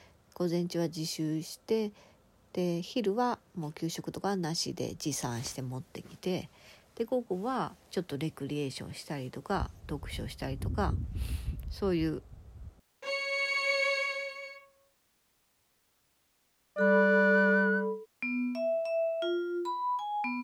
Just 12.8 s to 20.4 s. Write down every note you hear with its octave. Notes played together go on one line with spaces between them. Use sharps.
C#5 C#7
G3 A4 D5 B5 F#6
B3
E5
E5
F4
B5
G#5
B3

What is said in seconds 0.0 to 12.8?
午前中は自習してで昼はもう給食とかはなしで持参して持ってきてで午後はちょっとレクリエーションしたりとか読書したりとかそういう